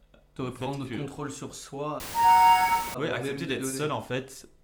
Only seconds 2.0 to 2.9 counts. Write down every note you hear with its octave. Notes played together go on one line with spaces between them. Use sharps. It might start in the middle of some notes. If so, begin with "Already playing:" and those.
F#5 A#5 E6 G#6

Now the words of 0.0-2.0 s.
De reprendre que- le contrôle sur soi.